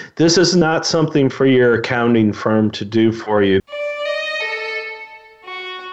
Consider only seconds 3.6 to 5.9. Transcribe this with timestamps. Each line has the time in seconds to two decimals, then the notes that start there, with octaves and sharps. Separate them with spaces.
3.70 D5
4.05 D#5
4.40 A4
5.45 F#4